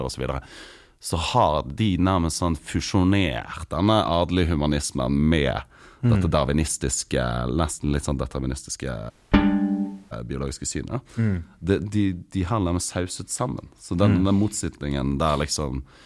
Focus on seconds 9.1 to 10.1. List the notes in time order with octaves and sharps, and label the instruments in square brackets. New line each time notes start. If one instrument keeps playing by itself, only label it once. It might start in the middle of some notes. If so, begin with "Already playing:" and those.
[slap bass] G3 G#3 D4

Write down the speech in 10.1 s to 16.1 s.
biologiske synet. De, de, de har nærmest sauset sammen. Så den, den motsetningen der liksom